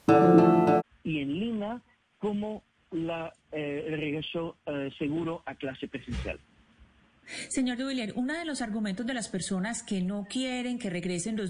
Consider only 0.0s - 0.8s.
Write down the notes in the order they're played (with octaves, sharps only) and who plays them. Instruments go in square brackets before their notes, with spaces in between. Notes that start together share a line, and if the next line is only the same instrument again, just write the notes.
[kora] D3 [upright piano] E3
[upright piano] F3
[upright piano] E3 [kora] A3
[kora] D3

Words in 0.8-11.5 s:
y en línea como eh, el regreso eh, seguro a clase presencial. Señor Duvillier, uno de los argumentos de las personas que no quieren que regresen los